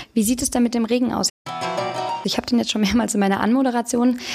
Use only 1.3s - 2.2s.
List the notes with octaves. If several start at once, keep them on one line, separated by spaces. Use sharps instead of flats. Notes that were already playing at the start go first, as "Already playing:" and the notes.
E3 B3
E3 F3 E4 F#4
A#2 G3 F#4 D5
D#4 E4 F#4
A#5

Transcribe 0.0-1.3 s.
Wie sieht es denn mit dem Regen aus?